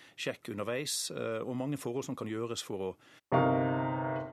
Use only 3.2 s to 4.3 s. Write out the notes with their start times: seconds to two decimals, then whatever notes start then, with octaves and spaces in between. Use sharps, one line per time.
3.32 G1 C3 D#4 A#4 F5 C#6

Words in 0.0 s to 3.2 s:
sjekk underveis, og mange forhold som kan gjøres for å